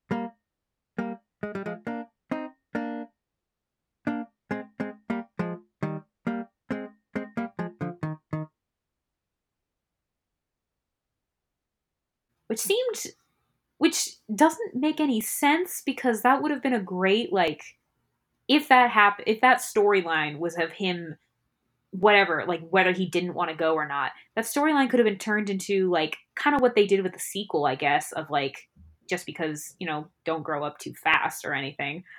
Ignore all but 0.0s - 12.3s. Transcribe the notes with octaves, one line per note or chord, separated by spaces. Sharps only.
G3 A#3
G3 A#3
G#3
G3
F3 G#3
A#3 D4
C4 D#4
A#3 D4
A#3 D4
G#3 C4
G#3 C4
G3 A#3
F3 G#3
D#3 G3
G3 A#3
G#3 C4
G#3 C4
G3 A#3
F3 G#3
D3 F3
D#3
D#3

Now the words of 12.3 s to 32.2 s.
which seemed which doesn't make any sense because that would have been a great like if that happened if that storyline was of him whatever like whether he didn't want to go or not that storyline could have been turned into like kind of what they did with the sequel i guess of like just because you know don't grow up too fast or anything